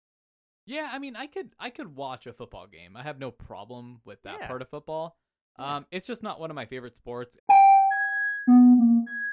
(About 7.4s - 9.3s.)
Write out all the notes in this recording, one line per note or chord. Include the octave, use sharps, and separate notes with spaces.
G5
G#6
B3
A#3
G#6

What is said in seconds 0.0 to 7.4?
yeah. I mean, I could, I could watch a football game. I have no problem with that Yeah. part of football. Um, it's just not one of my favorite sports.